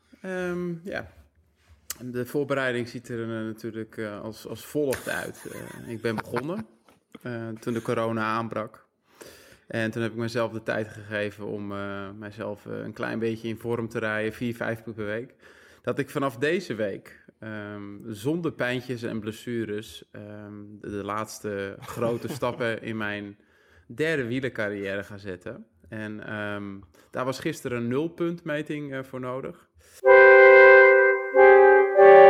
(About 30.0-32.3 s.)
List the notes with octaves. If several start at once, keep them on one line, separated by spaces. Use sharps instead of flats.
G4 B4 C5
C#4 G4 G#4 C5
G4 C#5 D5